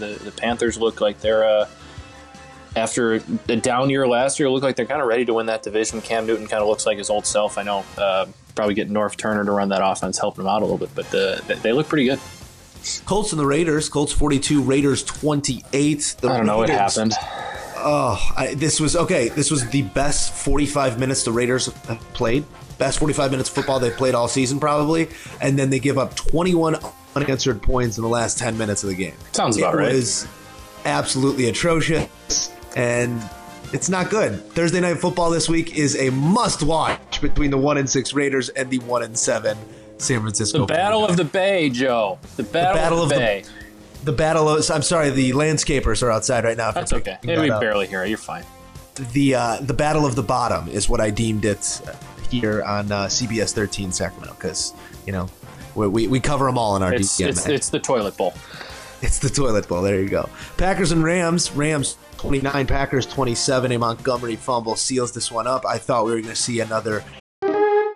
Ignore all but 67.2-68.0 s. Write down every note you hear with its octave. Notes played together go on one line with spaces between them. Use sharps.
G4
D#4
G#4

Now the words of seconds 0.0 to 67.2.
The, the Panthers look like they're, uh, after a down year last year, look like they're kind of ready to win that division. Cam Newton kind of looks like his old self. I know, uh, probably getting Norv Turner to run that offense, helping him out a little bit, but uh, they, they look pretty good. Colts and the Raiders. Colts 42, Raiders 28. The I don't know what happened. Oh, I, this was okay. This was the best 45 minutes the Raiders have played. Best 45 minutes of football they've played all season, probably. And then they give up 21 unanswered points in the last 10 minutes of the game. Sounds about it right. was absolutely atrocious, and it's not good. Thursday night football this week is a must-watch between the one and six Raiders and the one and seven San Francisco. The Battle of the Bay, Joe. The Battle, Battle of the of the- Bay. The battle. Of, I'm sorry, the landscapers are outside right now. That's okay. That we up. barely hear it. You're fine. the uh, the battle of the bottom is what I deemed it here on uh, CBS 13 Sacramento because you know we, we, we cover them all in our It's, DMA. it's, it's the toilet bowl. It's the toilet bowl. There you go. Packers and Rams. Rams 29, Packers 27. A Montgomery fumble seals this one up. I thought we were going to see another